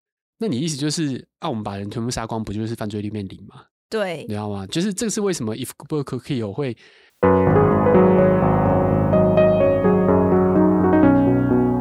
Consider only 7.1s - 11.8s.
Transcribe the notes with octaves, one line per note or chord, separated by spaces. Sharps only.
F#2 B4
G#1
G#4
G#1
B4
F#3
G#1 C#5
G#1
F#2
G#1
F#3 D#5
F#3 D#5
F#2 C#5
F#3 G#4
F#2 G#4
F#3
F#3 D#4
F#2 F#4
D#4
B1 C#4
B2
B2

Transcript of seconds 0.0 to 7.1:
那你意思就是，啊，我们把人全部杀光，不就是犯罪率变零吗？对，你知道吗？就是这是为什么 If Book Could Kill 会。